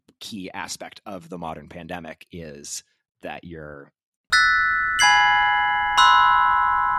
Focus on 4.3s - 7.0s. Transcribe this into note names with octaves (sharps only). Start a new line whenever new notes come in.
E6 F#6 A6 B6
G#5 B5 G#6 C7 F#7
B5 C6 E6 F#6